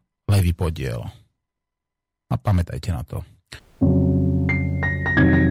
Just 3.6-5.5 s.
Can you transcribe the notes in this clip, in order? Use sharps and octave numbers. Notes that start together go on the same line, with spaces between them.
F2 C#3 F#3
C7
A#6
A#6
F2 C3 D#3 F#3 G#6
A#6